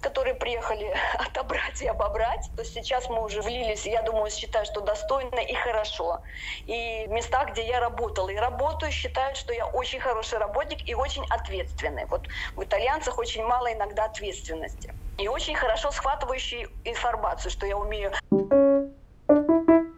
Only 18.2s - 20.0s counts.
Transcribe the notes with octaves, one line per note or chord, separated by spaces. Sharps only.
G3
C#4
D4
E4
E4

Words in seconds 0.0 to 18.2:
которые приехали отобрать и обобрать, то сейчас мы уже влились, я думаю, считаю, что достойно и хорошо. И местах, где я работала и работаю, считают, что я очень хороший работник и очень ответственный. Вот в итальянцах очень мало иногда ответственности и очень хорошо схватывающий информацию, что я умею